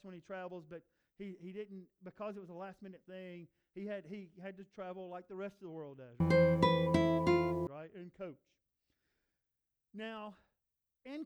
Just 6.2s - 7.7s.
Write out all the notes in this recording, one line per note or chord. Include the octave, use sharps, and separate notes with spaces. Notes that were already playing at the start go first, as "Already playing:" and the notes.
Already playing: F2 E3
C5
B4
E4
F4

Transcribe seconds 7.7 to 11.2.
right? In coach. Now, in